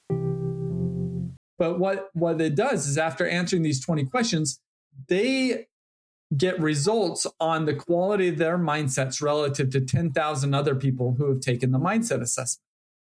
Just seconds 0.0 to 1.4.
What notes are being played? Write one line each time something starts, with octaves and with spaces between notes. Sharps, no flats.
C2 C3 E3 G4
E2 C3 F3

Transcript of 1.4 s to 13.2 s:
But what, what it does is after answering these 20 questions, they get results on the quality of their mindsets relative to 10,000 other people who have taken the mindset assessment.